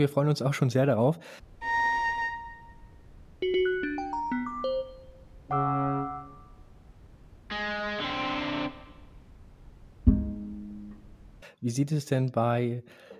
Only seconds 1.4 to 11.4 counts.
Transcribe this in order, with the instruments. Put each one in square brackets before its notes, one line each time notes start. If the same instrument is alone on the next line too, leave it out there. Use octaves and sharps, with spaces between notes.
[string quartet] A#5
[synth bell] F#4
F#4
F#6
D4
G5
A#5
B3
D6
C5
[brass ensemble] C#3 [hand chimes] F#5 D6 E6
[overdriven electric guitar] G#3
D3 C4
[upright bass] G#3 D#4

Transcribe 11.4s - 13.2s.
Wie sieht es denn bei,